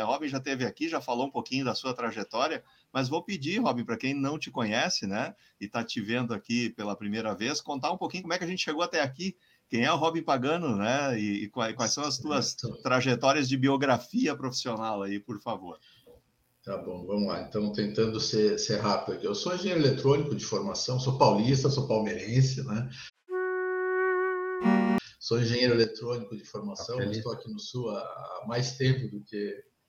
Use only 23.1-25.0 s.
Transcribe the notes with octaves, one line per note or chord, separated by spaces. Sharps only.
F#4
G3 A#3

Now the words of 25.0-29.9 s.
Sou engenheiro eletrônico de formação, estou aqui no Sul há, mais tempo do que,